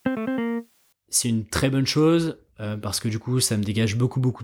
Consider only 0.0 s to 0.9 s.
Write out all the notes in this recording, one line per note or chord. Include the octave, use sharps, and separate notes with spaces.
C4
A3
C4
A#3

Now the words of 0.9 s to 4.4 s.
C'est une très bonne chose euh, parce que du coup, ça me dégage beaucoup beaucoup